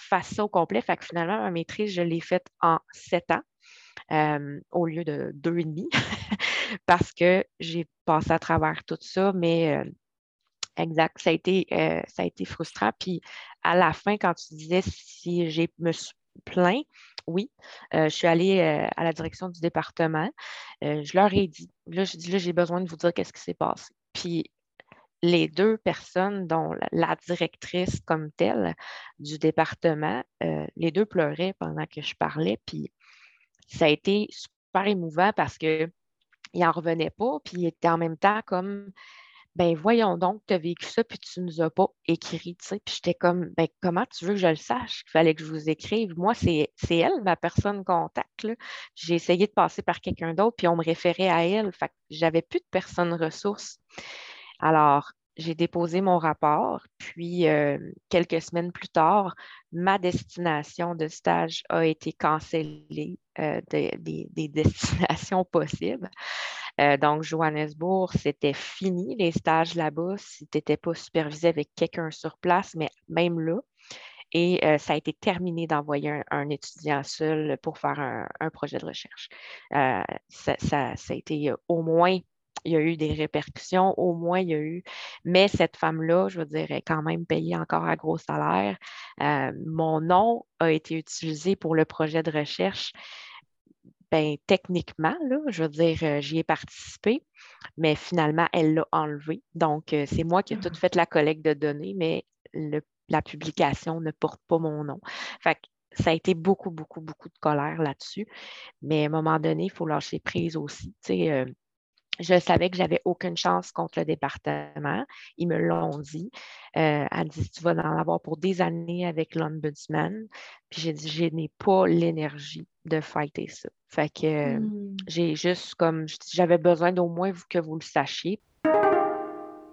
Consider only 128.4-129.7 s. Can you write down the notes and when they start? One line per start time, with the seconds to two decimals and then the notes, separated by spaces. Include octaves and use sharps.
128.65 D#4
128.74 G#4
128.83 G4
128.92 F4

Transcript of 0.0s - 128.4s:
ça au complet. Fait que finalement, ma maîtrise, je l'ai faite en sept ans. Euh, au lieu de deux et demi, parce que j'ai passé à travers tout ça, mais euh, Exact. Ça a été, euh, ça a été frustrant. Puis à la fin, quand tu disais si j'ai me suis plaint, oui, euh, je suis allée euh, à la direction du département. je leur ai dit, là, je dis là, j'ai besoin de vous dire qu'est-ce qui s'est passé. Puis les deux personnes, dont la, directrice comme telle du département, les deux pleuraient pendant que je parlais. Puis ça a été super émouvant parce que n'en revenaient pas, puis ils étaient en même temps comme ben voyons donc, tu as vécu ça, puis tu ne nous as pas écrit, tu sais. Puis j'étais comme, ben comment tu veux que je le sache? Il fallait que je vous écrive? Moi, c'est elle, ma personne contact. J'ai essayé de passer par quelqu'un d'autre, puis on me référait à elle. Fait que j'avais plus de personne ressource. Alors, j'ai déposé mon rapport, puis euh, quelques semaines plus tard, ma destination de stage a été cancellée euh, des, destinations possibles. Euh, donc, Johannesburg, c'était fini, les stages là-bas, si tu n'étais pas supervisé avec quelqu'un sur place, mais même là. Et ça a été terminé d'envoyer un, étudiant seul pour faire un, projet de recherche. ça, ça, a été au moins il y a eu des répercussions, au moins il y a eu. Mais cette femme-là, je veux dire, est quand même payée encore à gros salaire. Euh, mon nom a été utilisé pour le projet de recherche. Ben, techniquement, là, je veux dire, euh, j'y ai participé, mais finalement, elle l'a enlevé. Donc, euh, c'est moi qui ai tout ah. fait la collecte de données, mais la publication ne porte pas mon nom. Fait ça a été beaucoup, beaucoup, beaucoup de colère là-dessus. Mais à un moment donné, il faut lâcher prise aussi. Tu sais, Je savais que j'avais aucune chance contre le département. Ils me l'ont dit. Euh, elle dit Tu vas en avoir pour des années avec l'Ombudsman. Puis j'ai dit Je n'ai pas l'énergie de fighter ça. Fait que hmm. j'ai juste comme j'avais besoin d'au moins que vous le sachiez.